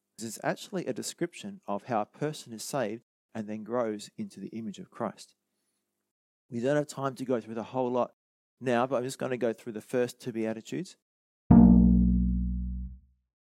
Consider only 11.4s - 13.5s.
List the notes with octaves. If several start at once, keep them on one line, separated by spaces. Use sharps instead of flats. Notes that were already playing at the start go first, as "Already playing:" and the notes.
B1 F#3 A#3 D4